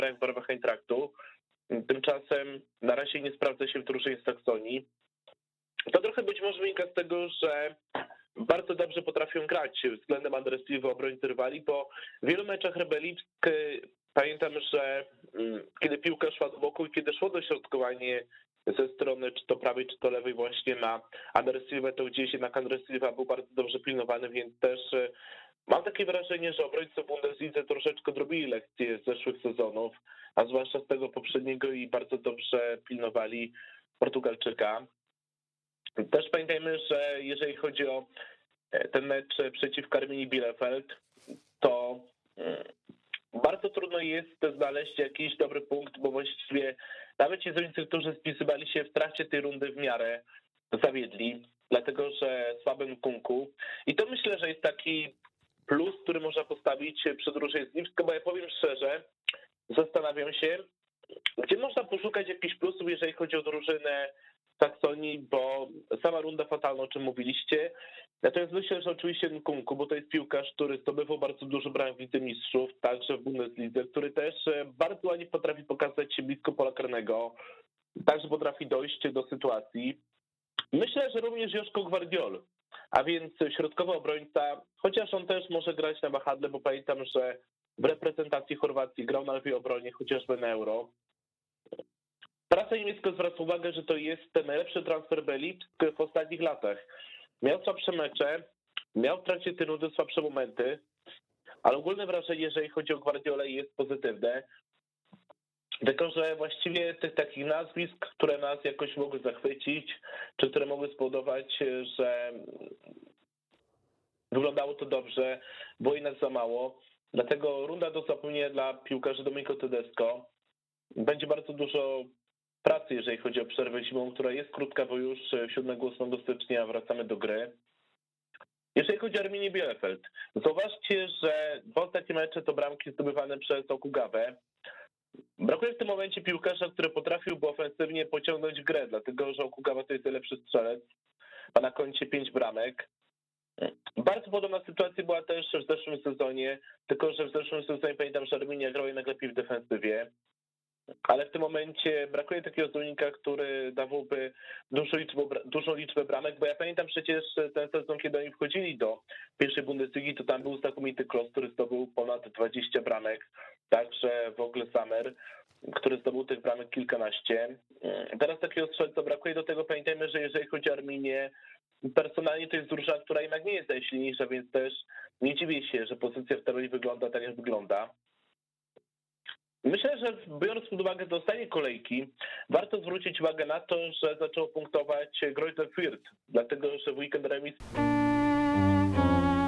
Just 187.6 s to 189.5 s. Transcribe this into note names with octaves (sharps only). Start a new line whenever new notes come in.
A#2 D4
G2
F2 C#4